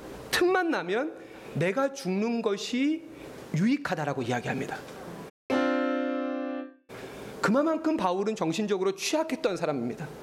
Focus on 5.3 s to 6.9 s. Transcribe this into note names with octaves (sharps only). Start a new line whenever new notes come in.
C4 D4 F4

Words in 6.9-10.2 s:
그만큼 바울은 정신적으로 취약했던 사람입니다.